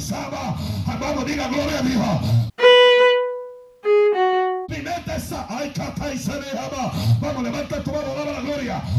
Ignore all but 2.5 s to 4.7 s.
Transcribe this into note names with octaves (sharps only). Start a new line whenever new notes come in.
B4
G#4
F#4